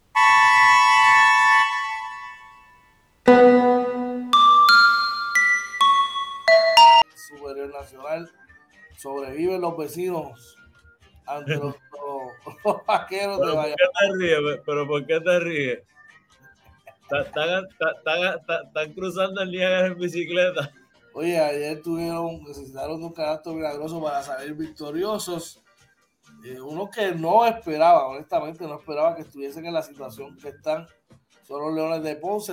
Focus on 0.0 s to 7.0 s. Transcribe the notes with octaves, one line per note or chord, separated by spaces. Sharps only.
A5 B5 C#6
B3
D6
F6
B6
C#6
E5
A#5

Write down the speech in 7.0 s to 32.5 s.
Superior Nacional. Sobreviven los vecinos ante los, vaqueros de Valladolid. ¿Por qué te ríes? ¿Pero por qué te ríes? Están cruzando el Niágara en bicicleta. Oye, ayer tuvieron, necesitaron un carácter milagroso para salir victoriosos. Eh, uno que no esperaba, honestamente, no esperaba que estuviesen en la situación que están. Son los Leones de Ponce,